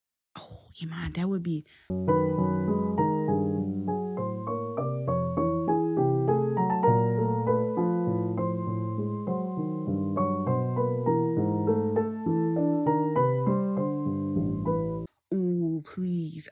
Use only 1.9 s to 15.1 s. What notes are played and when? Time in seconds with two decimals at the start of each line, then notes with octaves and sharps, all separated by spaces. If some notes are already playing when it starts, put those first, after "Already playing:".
Already playing: F#2
2.07 D#3 B4 B5
2.38 F#2
2.68 G#3
2.98 D#3 A#4 A#5
3.28 G2 G#4 G#5
3.57 F#3
3.87 F#3 G#4 G#5
4.17 A2 C5 C6
4.47 A#3 C#5 C#6
4.77 C3 D5 D6
5.07 F2 C#5 C#6
5.37 E3 C#5 C#6
5.67 E3 G#4 G#5
5.97 C3 G4 G5
6.28 A3 G#4 G#5
6.57 F#3 A#5
6.70 A5
6.83 A#2 A#4 A#5
7.17 A3
7.46 A3 B4 B5
7.77 F3
8.06 A2
8.37 F3 C5 C6
8.66 A2
8.97 G#3
9.27 F#3 C5 C6
9.57 D#3
9.87 G2
10.16 F#3 C#5 C#6
10.46 B2 C5 C6
10.76 A#3 B4 B5
11.06 E3 A#4 A#5
11.37 G#2
11.67 A3
11.96 A3 A4 A5
12.26 E3
12.56 D4
12.86 D#3 A#4 A#5
13.16 C3 B4 B5
13.46 G3 C5 C6
13.76 D3 C5 C6
14.05 G2
14.36 A1
14.65 E3 B4 B5